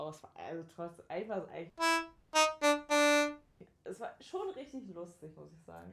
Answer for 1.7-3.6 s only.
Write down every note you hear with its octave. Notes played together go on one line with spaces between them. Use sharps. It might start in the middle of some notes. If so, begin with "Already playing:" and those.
E4
D#4
D4
D4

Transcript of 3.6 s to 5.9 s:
es war schon richtig lustig, muss ich sagen.